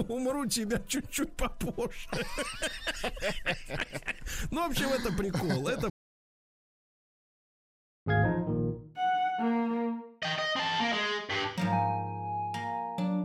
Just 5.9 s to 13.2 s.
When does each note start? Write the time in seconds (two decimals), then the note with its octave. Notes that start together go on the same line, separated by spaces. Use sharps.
8.06 G#1 D2 G#4 F5 G#6
8.22 A1 F3 D#4
8.47 A#1 A#2 D#3
8.97 F#5
9.40 A#3
10.23 D#5 G5
10.39 D#5
10.56 C4 A5
10.80 A#3
10.93 G#3
11.30 G2
11.58 G#2 F3 F#3 A#3
11.73 G#5
12.54 A#3
12.98 F#3 D4